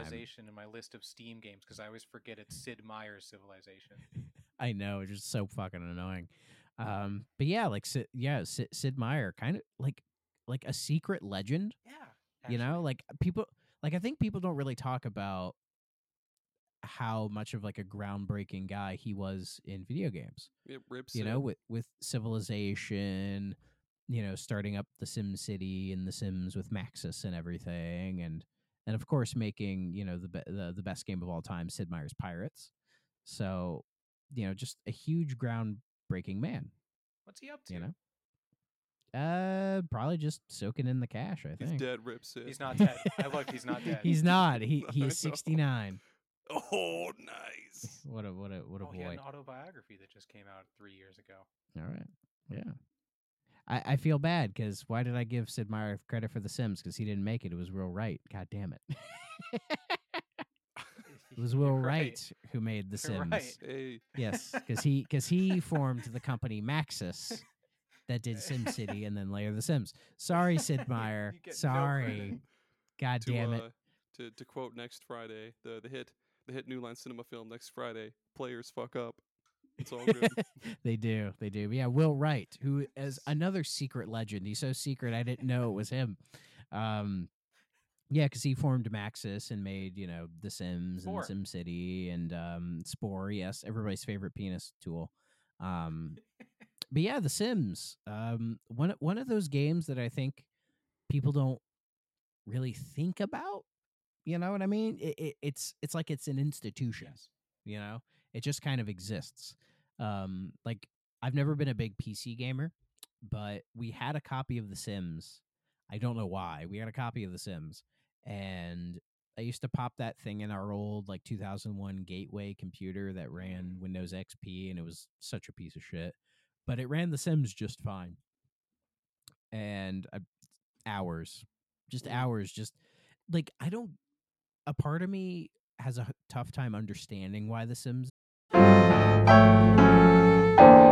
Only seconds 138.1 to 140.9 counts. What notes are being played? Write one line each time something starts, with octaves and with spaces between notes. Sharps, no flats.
G2 F#3 G3 C4 F4 A4 D#5
G#1 D2 F3
A3 C#5 E5 G5
F#2 C#4 A4
E2 D3 A#3 C5 D5 G5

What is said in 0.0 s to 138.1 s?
Civilization in my list of Steam games because I always forget it's Sid Meier's Civilization. I know, it's just so fucking annoying. Um, but yeah, like yeah, Sid, Sid Meier, kind of like like a secret legend. Yeah, You know, like people like I think people don't really talk about how much of like a groundbreaking guy he was in video games. It rips. You know, with with Civilization, you know, starting up the Sim City and the Sims with Maxis and everything, and and of course making you know the be- the, the best game of all time, Sid Meier's Pirates. So, you know, just a huge groundbreaking man. What's he up to? You know, uh, probably just soaking in the cash. I think he's dead. Rips it. He's not dead. I looked. He's not dead. He's not. He he is sixty nine. Oh, nice. What a what a what a oh, he had boy. an autobiography that just came out three years ago. All right. Yeah. I, I feel bad because why did I give Sid Meier credit for The Sims? Because he didn't make it. It was Will Wright. God damn it. it was Will You're Wright who made The Sims. right. Hey, Yes, because he because he formed the company Maxis that did SimCity and then later The Sims. Sorry, Sid Meier. No Sorry. God to, damn it. uh, to to quote next Friday, the the hit the hit New Line Cinema film next Friday. Players fuck up. It's all good. they do. They do. But yeah, Will Wright, who is another secret legend. He's so secret I didn't know it was him. Um yeah, because he formed Maxis and made, you know, The Sims Spore. and SimCity and um Spore, yes, everybody's favorite penis tool. Um but yeah, The Sims. Um one one of those games that I think people don't really think about. You know what I mean? It, it, it's it's like it's an institution Yes. you know it just kind of exists um like i've never been a big pc gamer but we had a copy of the sims i don't know why we had a copy of the sims and i used to pop that thing in our old like 2001 gateway computer that ran windows xp and it was such a piece of shit but it ran the sims just fine and I, hours just hours just like i don't a part of me has a tough time understanding why The Sims